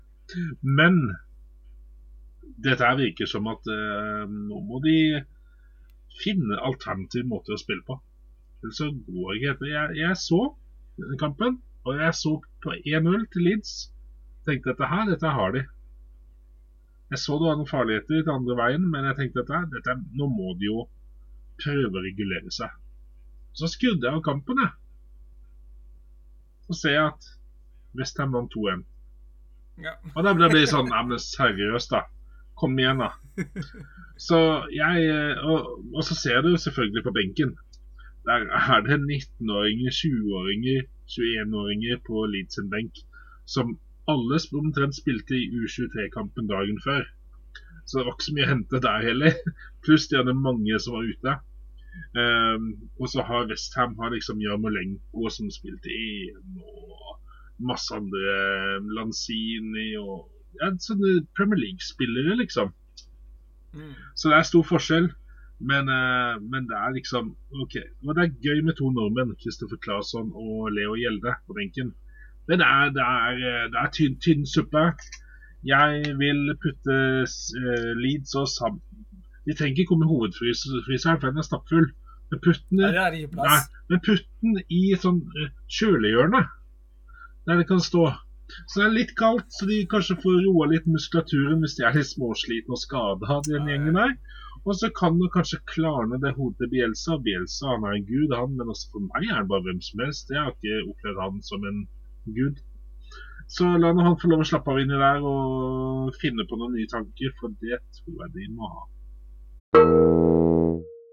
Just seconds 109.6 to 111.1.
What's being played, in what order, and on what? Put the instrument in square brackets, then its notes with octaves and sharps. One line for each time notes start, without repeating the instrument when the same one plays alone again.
[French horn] E2 [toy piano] A#4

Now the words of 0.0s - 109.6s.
Men dette her virker som at uh, nå må de finne alternativ måte å spille på. Ellers så går det ikke etter. Jeg, jeg så denne kampen, og jeg så på 1-0 til Leeds. Tenkte dette her, dette har de. Jeg så det var noen farligheter til andre veien, men jeg tenkte at dette nå må de jo prøve å regulere seg. Så skrudde jeg av kampen, jeg. Så ser jeg at Westham vant 2-1. Ja. Og da ble det sånn, Nei, men seriøst da. Kom igjen, da. Så jeg og, og så ser du selvfølgelig på benken. Der er det 19-åringer, 20-åringer, 21-åringer på Leeds benk som alle omtrent spilte i U23-kampen dagen før. Så det var ikke så mye å hente der heller. Pluss de hadde mange som var ute. Um, og så har Westham har liksom Jarmolenko som spilte EM, og masse andre Lanzini og ja, sånne Premier League-spillere, liksom. Mm. Så det er stor forskjell. Men, uh, men det er liksom OK. Og det er gøy med to nordmenn, Kristoffer Claesson og Leo Gjelde, på benken. Men det er, det er, eh, det er tynn, tynn suppe. Jeg vil putte uh, Leeds og Sam Vi trenger ikke komme i hovedfryseren, for den er stappfull. Men putt den, Ja, ikke nei, men putt i sånn eh, kjølehjørne, der det kan stå. Så det er litt kaldt, så de kanskje får roa litt muskulaturen hvis de er litt småslitne og skada, den Ja, ja. gjengen der. Og så kan det kanskje klarne det hodet til Bielsa. Bielsa han er en gud, han, men også for meg er han bare hvem som helst. Jeg har ikke opplevd han som en gud. Så la nå han få lov å slappe av inni der og finne på noen nye tanker, for det tror jeg de må ha.